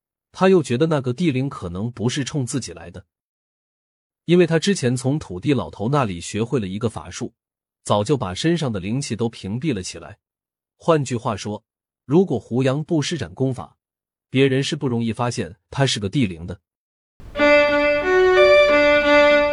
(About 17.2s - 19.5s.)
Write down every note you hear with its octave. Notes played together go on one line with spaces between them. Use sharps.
D4
D4
F#4
D5
D4
D4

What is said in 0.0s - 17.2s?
他又觉得那个地灵可能不是冲自己来的，因为他之前从土地老头那里学会了一个法术。早就把身上的灵气都屏蔽了起来。换句话说，如果胡杨不施展功法，别人是不容易发现他是个地灵的。